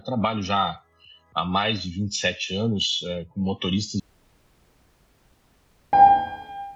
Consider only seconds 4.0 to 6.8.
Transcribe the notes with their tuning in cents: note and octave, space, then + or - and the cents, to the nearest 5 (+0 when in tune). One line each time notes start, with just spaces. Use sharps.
G5 +25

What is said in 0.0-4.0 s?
trabalho já há mais de 27 anos é, com motoristas